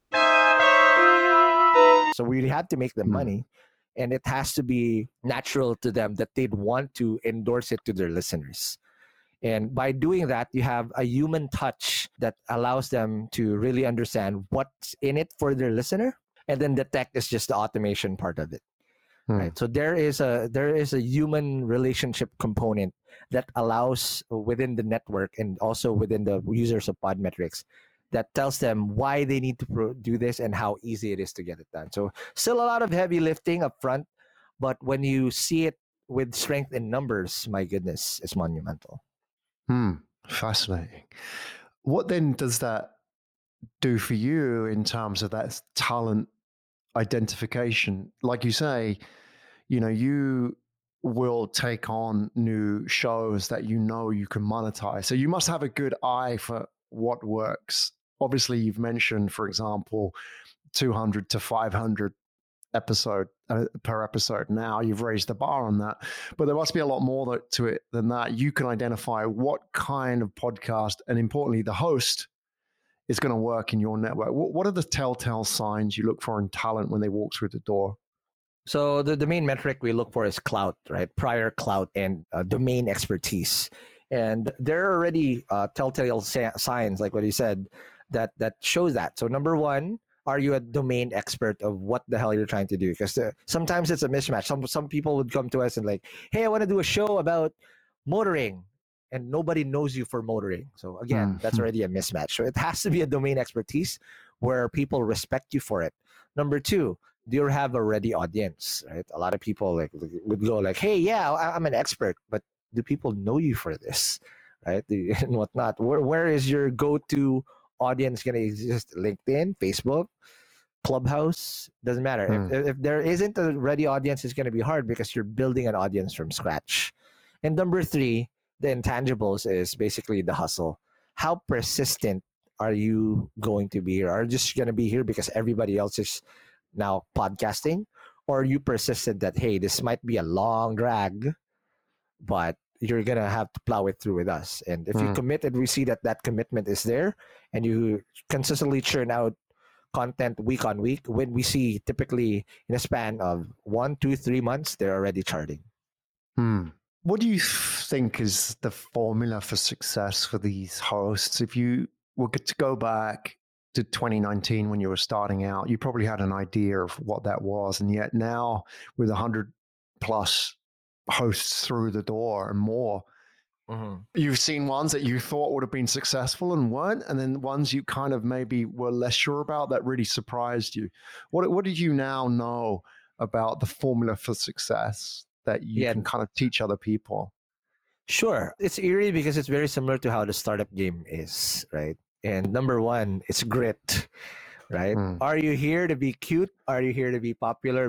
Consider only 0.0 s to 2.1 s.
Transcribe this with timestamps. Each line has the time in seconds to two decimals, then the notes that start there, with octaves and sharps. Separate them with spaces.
0.14 D#4 C5 E5 G#5
0.59 C#5 E5
0.99 F4
1.31 B5
1.75 D#4 B4 A#5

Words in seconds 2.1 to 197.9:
So we have to make them mm. money. And it has to be natural to them that they'd want to endorse it to their listeners. And by doing that, you have a human touch that allows them to really understand what's in it for their listener. And then the tech is just the automation part of it. Hmm. Right. So there is a there is a human relationship component that allows within the network and also within the users of Podmetrics that tells them why they need to pro- do this and how easy it is to get it done. So still a lot of heavy lifting up front, but when you see it with strength in numbers, my goodness, it's monumental. Hmm, fascinating. What then does that do for you in terms of that talent identification? Like you say, you know, you will take on new shows that you know you can monetize. So you must have a good eye for what works. Obviously, you've mentioned, for example, 200 to 500 episode uh, per episode now. You've raised the bar on that. But there must be a lot more to it than that. You can identify what kind of podcast and importantly the host is going to work in your network. What, what are the telltale signs you look for in talent when they walk through the door? So the, the main metric we look for is clout right? Prior clout and uh, domain expertise. And there are already uh, telltale sa- signs like what you said that that shows that so number one are you a domain expert of what the hell you're trying to do? Because uh, sometimes it's a mismatch. Some some people would come to us and like, hey, I want to do a show about motoring, and nobody knows you for motoring. So again, mm. that's already a mismatch. So it has to be a domain expertise where people respect you for it. Number two, do you have a ready audience? Right? A lot of people like would go like, hey, yeah, I'm an expert, but do people know you for this? Right? And whatnot. Where where is your go to audience going to exist? LinkedIn, Facebook, Clubhouse, doesn't matter. Mm. If, if there isn't a ready audience, it's going to be hard because you're building an audience from scratch. And number three, the intangibles is basically the hustle. How persistent are you going to be? Or are you just going to be here because everybody else is now podcasting? Or are you persistent that, hey, this might be a long drag, but you're gonna have to plow it through with us. And if mm. you commit and we see that that commitment is there, and you consistently churn out content week on week, when we see typically in a span of one, two, three months, they're already charting. Hmm. What do you think is the formula for success for these hosts? If you were to go back to 2019 when you were starting out, you probably had an idea of what that was. And yet now, with 100 plus hosts through the door and more. Mm-hmm. You've seen ones that you thought would have been successful and weren't, and then ones you kind of maybe were less sure about that really surprised you. What what did you now know about the formula for success that you yeah. can kind of teach other people? Sure, it's eerie because it's very similar to how the startup game is, right? And number one, it's grit right? Mm. Are you here to be cute? Are you here to be popular?